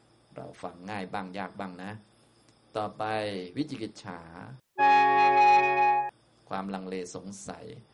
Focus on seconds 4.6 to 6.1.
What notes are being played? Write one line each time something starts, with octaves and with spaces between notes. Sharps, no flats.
C#3 F#4 G#5